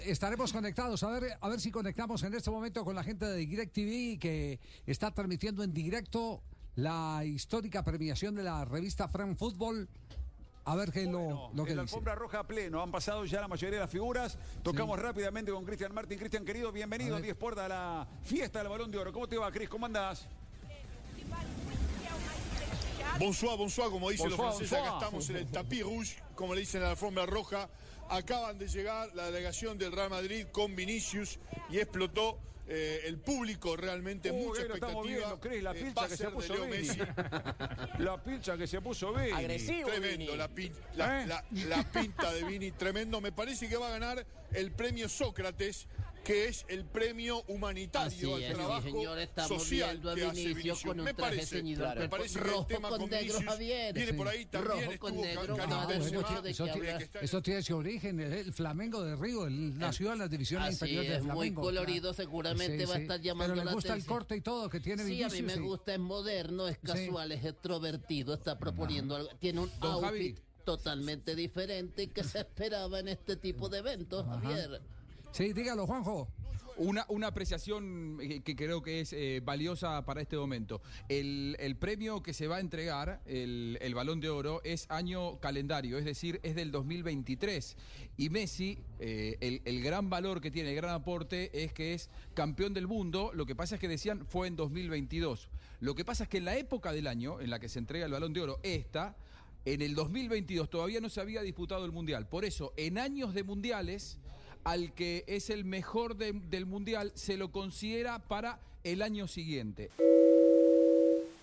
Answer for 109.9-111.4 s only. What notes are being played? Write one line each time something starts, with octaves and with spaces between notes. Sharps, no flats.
E4 B4 C#5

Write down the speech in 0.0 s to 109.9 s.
estaremos conectados, a ver, a ver si conectamos en este momento con la gente de DirecTV que está transmitiendo en directo la histórica premiación de la revista Fran Fútbol. A ver qué es lo, lo que en la dice. alfombra roja pleno, han pasado ya la mayoría de las figuras. Tocamos rápidamente con Cristian Martín. Cristian, querido, bienvenido A a ver. 10 puertas a la fiesta del Balón de Oro. ¿Cómo te va, Cris? ¿Cómo andás? Bonsoir, bonsoir, como dicen Bonsoir, los franceses, acá estamos en el tapis rouge, como le dicen en la alfombra roja. Acaban de llegar la delegación del Real Madrid con Vinicius y explotó eh, el público realmente, Uy, mucha expectativa. viendo, Cris, la Eh, pilcha a que se puso. Messi. La pincha que se puso Vini. Agresivo. Tremendo, la, pin- la- ¿Eh? la- la pinta de Vini, tremendo. Me parece que va a ganar el premio Sócrates, que es el premio humanitario Así al es, trabajo sí, señor, estamos social viendo a que hace Vinicius Vinicius. con un me traje parece, ceñido al me parece que rojo el tema con con, negro, Vinicius Javier. viene Sí. por ahí también Rojo con negro, Karim no, Benzema, eso, tiene, que eso tiene su origen, el, el Flamengo de Río, él nació en las divisiones Así inferiores es, del muy Flamengo. colorido, seguramente va a estar llamando Pero le la gusta el corte y todo que tiene Sí, a Vinicius. mí me sí. gusta, es moderno, es casual, es extrovertido, está proponiendo algo. Tiene un outfit. Totalmente diferente que se esperaba en este tipo de eventos, Javier. Sí, dígalo, Juanjo. Una, una apreciación eh, que creo que es eh, valiosa para este momento. El, el premio que se va a entregar, el, el Balón de Oro, es año calendario, es decir, es del 2023. Y Messi, eh, el, el gran valor que tiene, el gran aporte, es que es campeón del mundo. Lo que pasa es que decían fue en 2022. Lo que pasa es que en la época del año en la que se entrega el Balón de Oro, esta, En el 2022 todavía no se había disputado el Mundial. Por eso, en años de Mundiales, al que es el mejor de- del Mundial se lo considera para el año siguiente.